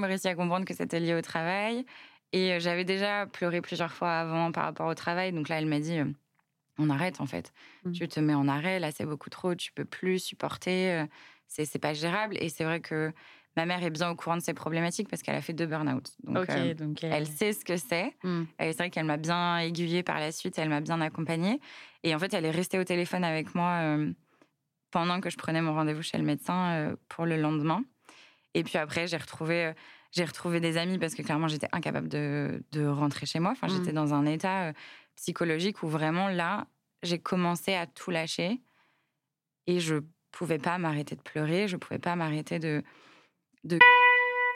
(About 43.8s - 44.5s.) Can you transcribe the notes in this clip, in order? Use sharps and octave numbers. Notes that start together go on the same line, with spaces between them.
B4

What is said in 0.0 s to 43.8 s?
réussi à comprendre que c'était lié au travail. Et euh, j'avais déjà pleuré plusieurs fois avant par rapport au travail, donc là elle m'a dit euh, on arrête en fait, Mm. tu te mets en arrêt, là c'est beaucoup trop, tu peux plus supporter, c'est pas gérable. Et c'est vrai que ma mère est bien au courant de ces problématiques parce qu'elle a fait deux burn-out. Donc, elle sait ce que c'est. Mm. Et c'est vrai qu'elle m'a bien aiguillée par la suite, elle m'a bien accompagnée. Et en fait, elle est restée au téléphone avec moi pendant que je prenais mon rendez-vous chez le médecin euh, pour le lendemain. Et puis après, j'ai retrouvé, euh, j'ai retrouvé des amis parce que clairement, j'étais incapable de, de rentrer chez moi. Enfin, Mm. j'étais dans un état euh, psychologique où vraiment là, j'ai commencé à tout lâcher et je pouvais pas m'arrêter de pleurer, je pouvais pas m'arrêter de de